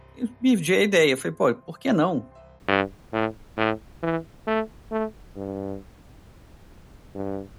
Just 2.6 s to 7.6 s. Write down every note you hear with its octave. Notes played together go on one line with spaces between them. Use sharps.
G2
A2
A2
E3
A3
A3
G2
G2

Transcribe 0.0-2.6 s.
eu me dei a ideia, falei, pô, por que não?